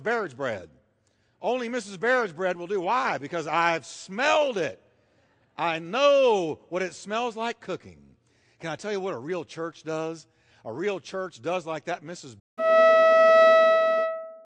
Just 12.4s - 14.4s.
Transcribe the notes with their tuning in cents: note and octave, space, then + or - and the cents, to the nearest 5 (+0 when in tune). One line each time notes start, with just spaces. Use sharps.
E5 -25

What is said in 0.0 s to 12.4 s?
Baird's bread. Only Mrs. Baird's bread will do. Why? Because I've smelled it. I know what it smells like cooking. Can I tell you what a real church does? A real church does like that Mrs.